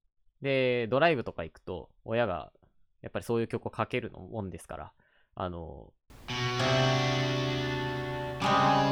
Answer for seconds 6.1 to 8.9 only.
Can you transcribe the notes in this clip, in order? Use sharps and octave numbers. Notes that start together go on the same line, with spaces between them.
B2
C3 D4 F#4
C#3 G3 G#3 C4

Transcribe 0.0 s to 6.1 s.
で、ドライブとか行くと、親が、やっぱりそういう曲をかけるのもんですから、あの、